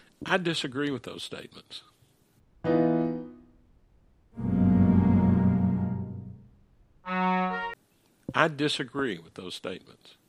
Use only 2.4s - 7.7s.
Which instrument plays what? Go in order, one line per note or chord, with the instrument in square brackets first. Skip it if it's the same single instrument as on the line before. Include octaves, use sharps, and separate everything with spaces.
[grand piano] E3 B3 D#4 F4
[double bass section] G1 F#2 B2 G#3 A#3
[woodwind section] F#3
A#4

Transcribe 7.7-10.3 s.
I disagree with those statements.